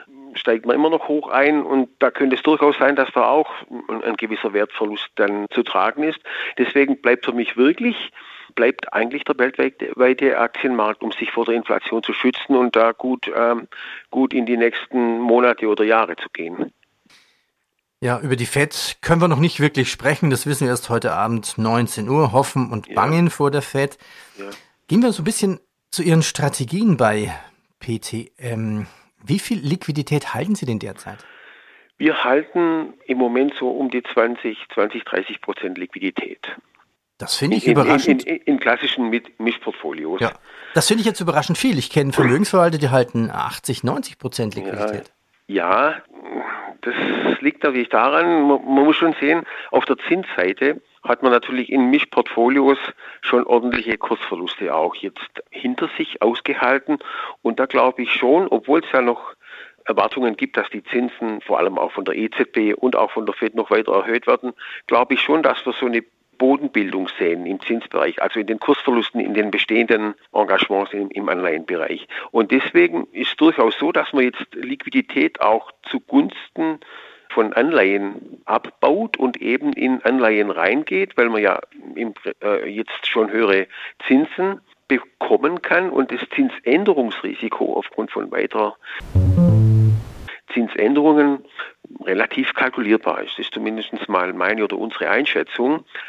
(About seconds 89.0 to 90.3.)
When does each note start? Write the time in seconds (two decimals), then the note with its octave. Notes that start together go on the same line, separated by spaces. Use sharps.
89.15 F#2
89.26 F#2
89.37 F3
89.48 A2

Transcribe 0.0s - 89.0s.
steigt man immer noch hoch ein und da könnte es durchaus sein, dass da auch ein, ein gewisser Wertverlust dann zu tragen ist. Deswegen bleibt für mich wirklich bleibt eigentlich der weltweite Aktienmarkt, um sich vor der Inflation zu schützen und da gut, ähm, gut in die nächsten Monate oder Jahre zu gehen. Ja, über die FED können wir noch nicht wirklich sprechen. Das wissen wir erst heute Abend 19 Uhr. Hoffen und bangen ja. vor der FED. Ja. Gehen wir so ein bisschen zu Ihren Strategien bei PTM. Wie viel Liquidität halten Sie denn derzeit? Wir halten im Moment so um die 20, 20, 30 Prozent Liquidität. Das finde ich in, überraschend. In, in, in klassischen Mischportfolios. Ja. Das finde ich jetzt überraschend viel. Ich kenne Vermögensverwalter, die halten 80, 90 Prozent Liquidität. Ja, ja, das liegt natürlich daran, man, man muss schon sehen, auf der Zinsseite hat man natürlich in Mischportfolios schon ordentliche Kursverluste auch jetzt hinter sich ausgehalten. Und da glaube ich schon, obwohl es ja noch Erwartungen gibt, dass die Zinsen vor allem auch von der EZB und auch von der FED noch weiter erhöht werden, glaube ich schon, dass wir so eine Bodenbildung sehen im Zinsbereich, also in den Kursverlusten in den bestehenden Engagements im, Anleihenbereich. Und deswegen ist durchaus so, dass man jetzt Liquidität auch zugunsten von Anleihen abbaut und eben in Anleihen reingeht, weil man ja äh, jetzt schon höhere Zinsen bekommen kann und das Zinsänderungsrisiko aufgrund von weiterer